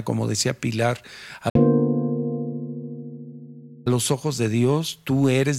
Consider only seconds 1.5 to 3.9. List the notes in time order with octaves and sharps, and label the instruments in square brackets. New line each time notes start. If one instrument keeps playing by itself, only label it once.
[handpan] D3 A#3 B3 F4 C5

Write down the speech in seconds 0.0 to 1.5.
como decía Pilar, a